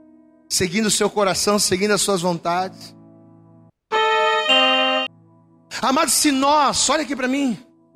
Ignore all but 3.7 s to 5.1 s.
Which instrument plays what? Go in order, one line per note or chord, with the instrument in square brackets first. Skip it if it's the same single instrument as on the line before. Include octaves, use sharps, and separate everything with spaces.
[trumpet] A4 [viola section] D#5
[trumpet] C4 [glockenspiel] F7 G7